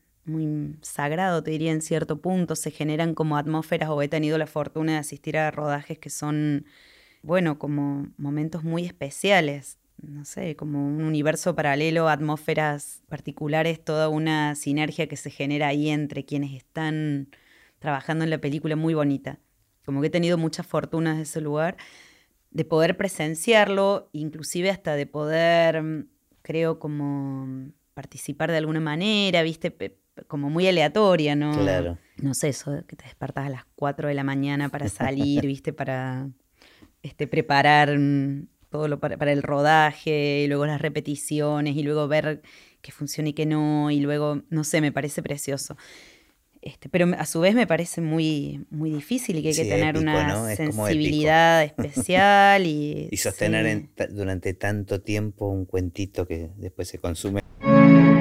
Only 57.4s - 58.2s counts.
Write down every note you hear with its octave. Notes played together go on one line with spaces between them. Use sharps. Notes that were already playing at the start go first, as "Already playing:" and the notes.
C#3 E3 A3 C#4 C#5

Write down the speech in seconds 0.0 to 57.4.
muy sagrado, te diría en cierto punto. Se generan como atmósferas o he tenido la fortuna de asistir a rodajes que son, bueno, como momentos muy especiales. No sé, como un universo paralelo, atmósferas particulares, toda una sinergia que se genera ahí entre quienes están trabajando en la película muy bonita. Como que he tenido muchas fortunas de ese lugar, de poder presenciarlo, inclusive hasta de poder, mm, creo, como participar de alguna manera, viste, como muy aleatoria, ¿no? Claro. No sé, eso de que te despertás a las 4 de la mañana para salir, viste, para este, preparar mm, todo lo para, para el rodaje, y luego las repeticiones, y luego ver que funciona y que no, y luego, no sé, me parece precioso. Este, pero a su vez me parece muy, muy difícil y que hay que tener una sensibilidad especial y, y sostener durante tanto tiempo un cuentito que después se consume